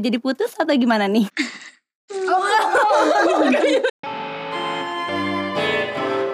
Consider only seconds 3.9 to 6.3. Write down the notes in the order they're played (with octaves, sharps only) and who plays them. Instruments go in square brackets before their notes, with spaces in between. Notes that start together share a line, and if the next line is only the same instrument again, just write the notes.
[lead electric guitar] C#4 A4
[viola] F4 C6
[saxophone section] G2 [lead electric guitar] D5
[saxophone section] B2 A3 [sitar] D#3 G#3 B3
[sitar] A2 C3 [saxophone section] D4 E5